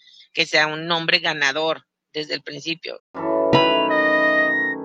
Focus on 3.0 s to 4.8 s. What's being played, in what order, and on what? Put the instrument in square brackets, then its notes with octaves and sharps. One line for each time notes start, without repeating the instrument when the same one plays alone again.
[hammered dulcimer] F#2 E3 A4
[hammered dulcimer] D#3 A3 E4 [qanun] B4 B5 [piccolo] F7
[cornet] D#5 [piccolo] A#6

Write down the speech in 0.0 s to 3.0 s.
que sea un nombre ganador desde el principio.